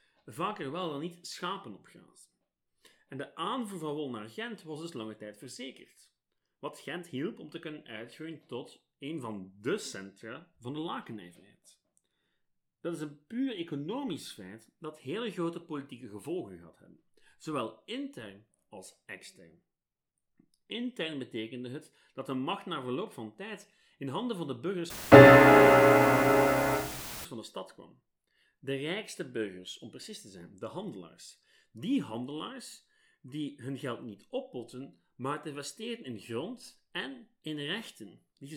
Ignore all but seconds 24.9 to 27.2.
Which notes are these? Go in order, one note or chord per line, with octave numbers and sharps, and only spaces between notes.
B1 C3 C#4 G#4 A6